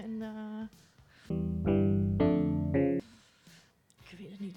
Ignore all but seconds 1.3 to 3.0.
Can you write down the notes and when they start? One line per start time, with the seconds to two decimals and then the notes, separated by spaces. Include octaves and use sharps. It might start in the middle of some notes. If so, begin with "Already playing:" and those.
Already playing: E2 E3 G3
1.65 G1 G2 E3 G3
2.20 F2 D3 A3 D4
2.74 C#3 F3